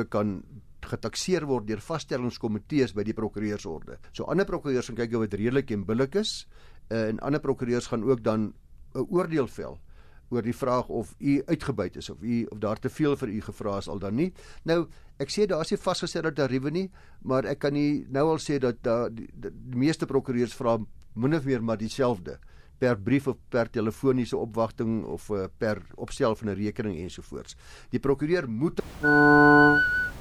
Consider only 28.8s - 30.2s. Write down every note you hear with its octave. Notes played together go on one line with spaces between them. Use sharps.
D3 F#6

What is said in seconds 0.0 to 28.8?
kan getakseer word deur vaststellingskomitees by die prokureursorde. So ander prokureurs gaan kyk of dit redelik en billik is uh, en ander prokureurs gaan ook dan 'n oordeel vel oor die vraag of u uitgebuit is of u of daar te veel vir u gevra is al dan nie. Nou, ek sê daar is nie vasgestelde tariewe nie, maar ek kan nie nou al sê dat da, die, die, die meeste prokureurs vra min of meer maar dieselfde per brief of per telefoniese opwagting of uh, per opstel van 'n rekening ensovoorts. Die prokureur moet